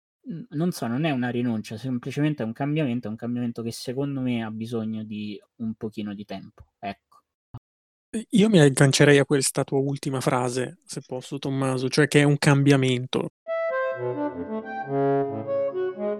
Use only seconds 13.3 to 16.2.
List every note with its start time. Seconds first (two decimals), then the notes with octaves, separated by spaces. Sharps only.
13.49 E5
13.71 C5
13.96 B2
14.14 D4
14.31 F2
14.48 A3
14.65 G5
14.85 C#3
15.27 A2
15.47 C#5
15.74 F#4
15.97 G#3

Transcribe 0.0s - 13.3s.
non so, non è una rinuncia, semplicemente è un cambiamento, è un cambiamento che secondo me ha bisogno di un pochino di tempo. Ecco. Io mi aggancerei a questa tua ultima frase, se posso, Tommaso, cioè che è un cambiamento,